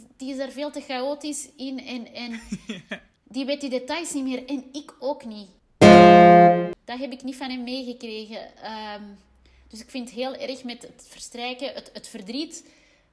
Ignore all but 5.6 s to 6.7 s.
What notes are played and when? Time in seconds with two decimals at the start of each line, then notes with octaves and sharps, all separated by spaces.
5.81 F3 G#3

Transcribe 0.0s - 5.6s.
die is er veel te chaotisch in en, en die weet die details niet meer. En ik ook niet.